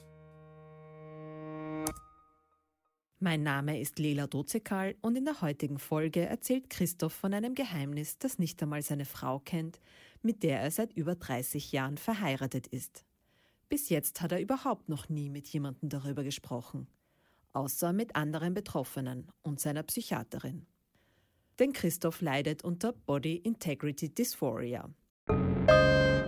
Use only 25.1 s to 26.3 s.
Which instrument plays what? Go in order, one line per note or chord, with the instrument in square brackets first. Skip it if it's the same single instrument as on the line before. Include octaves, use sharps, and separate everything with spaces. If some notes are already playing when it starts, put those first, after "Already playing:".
[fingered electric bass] F1 F#2 C3 [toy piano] A4
[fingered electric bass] F#1 C#2 C#3 [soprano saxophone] C5 [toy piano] D#5 D#6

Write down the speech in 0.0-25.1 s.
Mein Name ist Lela Dozekal und in der heutigen Folge erzählt Christoph von einem Geheimnis, das nicht einmal seine Frau kennt, mit der er seit über 30 Jahren verheiratet ist. Bis jetzt hat er überhaupt noch nie mit jemandem darüber gesprochen, außer mit anderen Betroffenen und seiner Psychiaterin. Denn Christoph leidet unter Body Integrity Dysphoria,